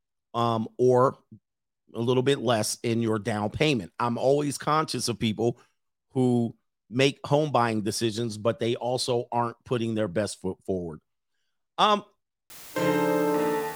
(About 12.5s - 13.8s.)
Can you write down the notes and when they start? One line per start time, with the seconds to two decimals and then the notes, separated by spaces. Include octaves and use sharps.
12.76 C#3 F3 D4 D#4 A4 C5
13.34 D#2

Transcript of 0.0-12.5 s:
um, or a little bit less in your down payment. I'm always conscious of people who make home buying decisions, but they also aren't putting their best foot forward. Um,